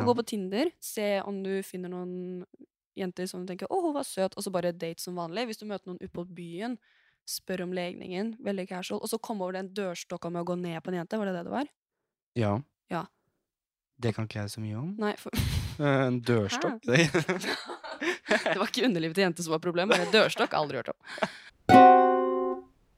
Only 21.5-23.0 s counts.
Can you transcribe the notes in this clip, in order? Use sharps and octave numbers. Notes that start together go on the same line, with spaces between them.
C4 F#4 G4 D#5 F#5